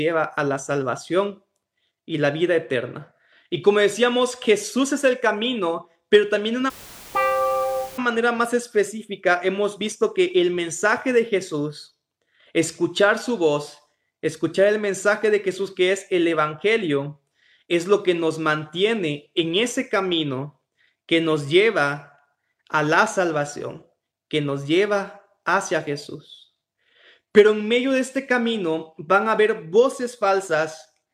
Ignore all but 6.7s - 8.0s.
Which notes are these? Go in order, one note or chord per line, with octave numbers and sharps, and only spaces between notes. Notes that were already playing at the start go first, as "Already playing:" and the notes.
G4 C5